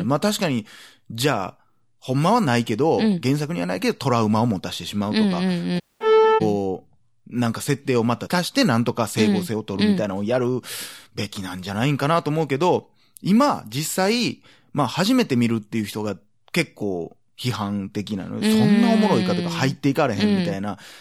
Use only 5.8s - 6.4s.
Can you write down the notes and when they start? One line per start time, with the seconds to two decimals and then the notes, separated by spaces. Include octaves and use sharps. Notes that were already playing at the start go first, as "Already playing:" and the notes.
6.02 A4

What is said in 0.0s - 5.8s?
うん。まあ確かに、じゃあ、ほんまはないけど、うん。原作にはないけどトラウマを持たしてしまうとか、うんうんうん。